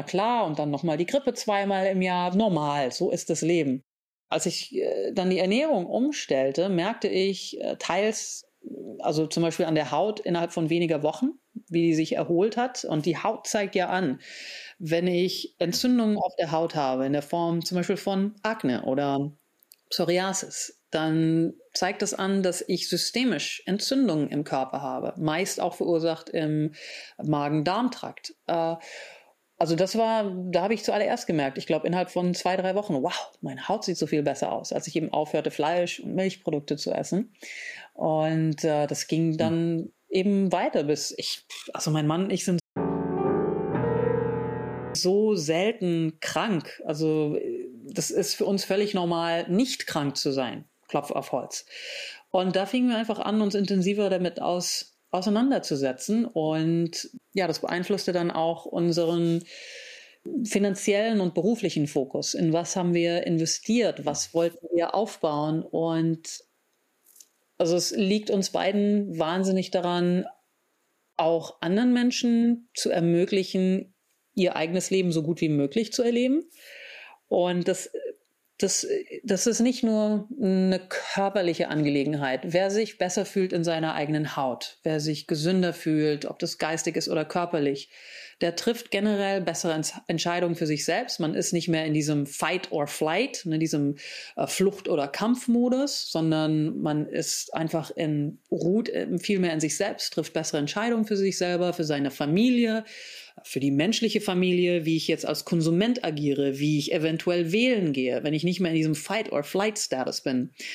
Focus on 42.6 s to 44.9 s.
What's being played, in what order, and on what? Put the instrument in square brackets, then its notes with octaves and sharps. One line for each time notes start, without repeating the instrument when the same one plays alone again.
[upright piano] E2 C#3 F#3 A3 [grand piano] G4
[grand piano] F#4
G4
[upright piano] G#1 G#2 F3 G#3 C4 [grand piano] G#4
[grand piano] A4
[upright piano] F#1 E2 B2 [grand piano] A4
[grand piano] A#4
A4
B4
A#4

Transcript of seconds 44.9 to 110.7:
so selten krank. Also das ist für uns völlig normal, nicht krank zu sein. Klopf auf Holz. Und da fingen wir einfach an, uns intensiver damit aus, auseinanderzusetzen. Und ja, das beeinflusste dann auch unseren finanziellen und beruflichen Fokus. In was haben wir investiert? Was wollten wir aufbauen? Und also es liegt uns beiden wahnsinnig daran, auch anderen Menschen zu ermöglichen, ihr eigenes Leben so gut wie möglich zu erleben. Und das das, das ist nicht nur eine körperliche Angelegenheit. Wer sich besser fühlt in seiner eigenen Haut, wer sich gesünder fühlt, ob das geistig ist oder körperlich, der trifft generell bessere Entscheidungen für sich selbst. Man ist nicht mehr in diesem Fight or Flight, in diesem äh, Flucht- oder Kampfmodus, sondern man ist einfach in, ruht äh, viel mehr in sich selbst, trifft bessere Entscheidungen für sich selber, für seine Familie, für die menschliche Familie, wie ich jetzt als Konsument agiere, wie ich eventuell wählen gehe, wenn ich nicht mehr in diesem Fight or Flight Status bin.